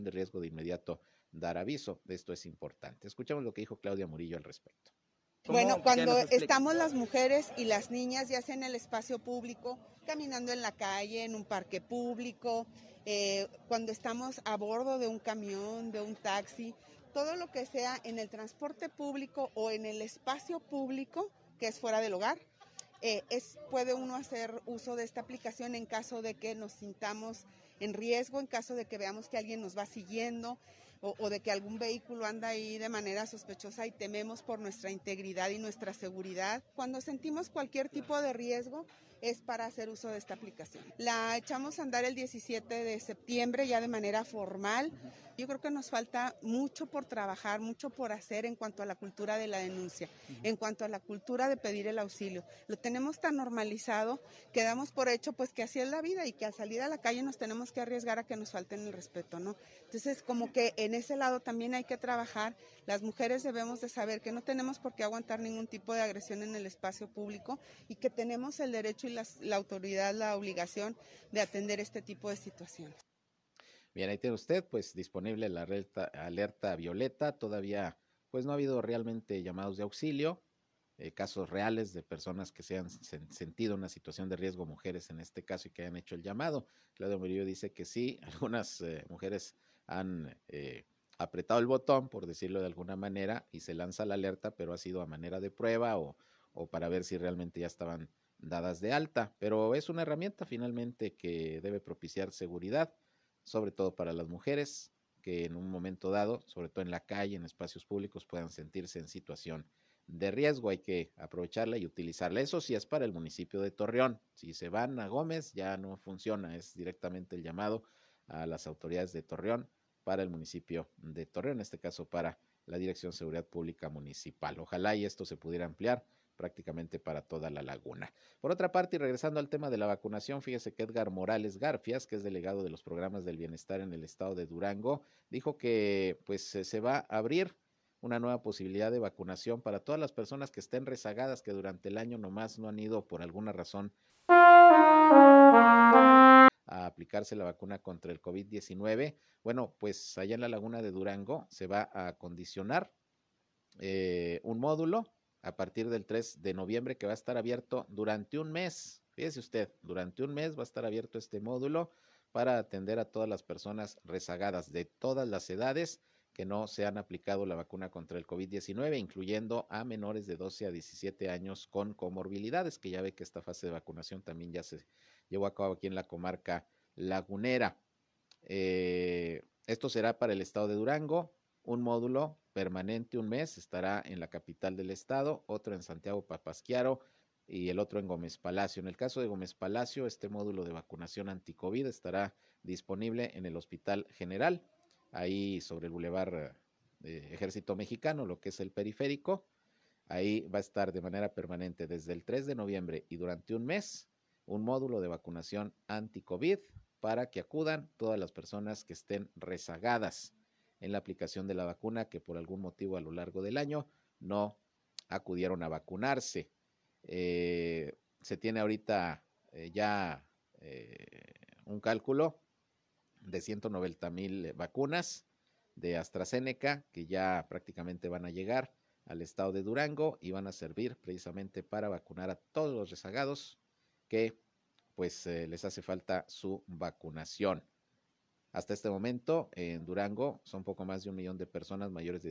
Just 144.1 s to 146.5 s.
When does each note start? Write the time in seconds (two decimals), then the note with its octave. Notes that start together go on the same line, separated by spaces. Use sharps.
144.30 F4
144.71 D#4
145.11 C#4
145.52 A#3
145.93 C4